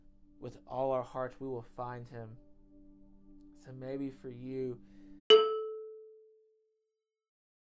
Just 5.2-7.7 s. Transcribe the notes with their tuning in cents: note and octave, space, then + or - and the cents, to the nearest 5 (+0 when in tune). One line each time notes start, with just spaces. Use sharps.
A4 -10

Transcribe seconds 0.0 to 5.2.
with all our hearts, we will find Him. So maybe for you,